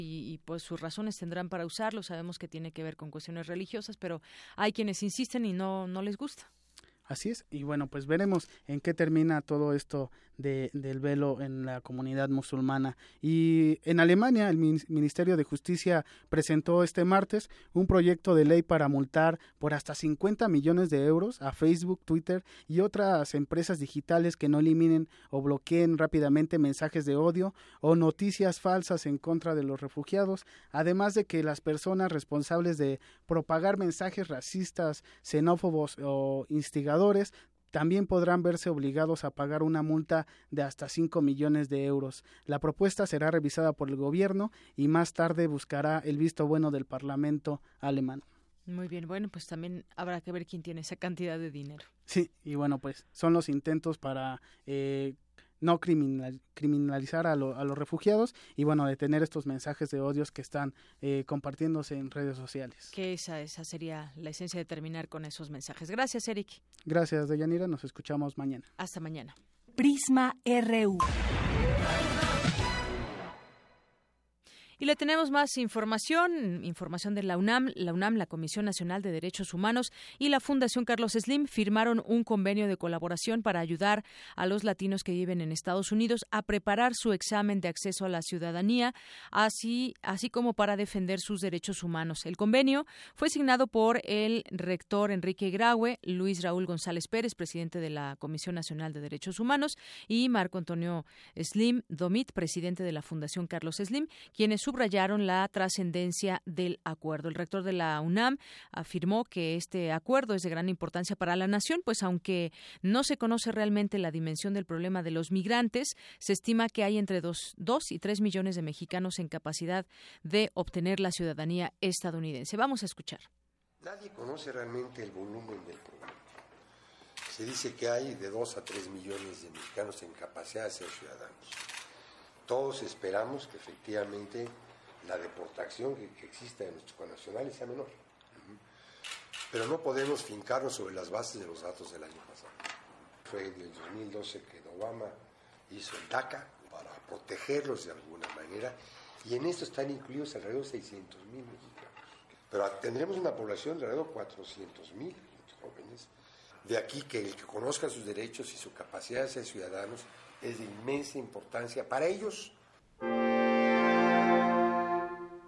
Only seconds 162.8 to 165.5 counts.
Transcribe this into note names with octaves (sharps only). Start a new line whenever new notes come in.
A#2 D4 G4 A4 C5
F3 F4